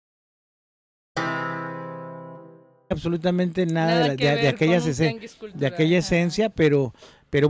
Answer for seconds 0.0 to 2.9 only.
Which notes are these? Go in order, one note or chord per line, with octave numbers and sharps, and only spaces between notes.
C3 E3 G#3 C4